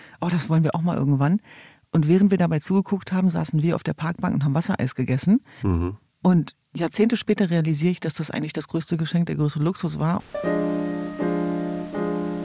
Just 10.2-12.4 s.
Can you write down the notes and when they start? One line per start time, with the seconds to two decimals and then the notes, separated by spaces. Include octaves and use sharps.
10.34 D5
10.43 F3 G#3 D4 D#5
11.19 F3 G#3 D4
11.93 F3 G#3 D4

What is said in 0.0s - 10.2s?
oh, das wollen wir auch mal irgendwann. Und während wir dabei zugeguckt haben, saßen wir auf der Parkbank und haben Wassereis gegessen. Mhm. Und Jahrzehnte später realisiere ich, dass das eigentlich das größte Geschenk, der größte Luxus war.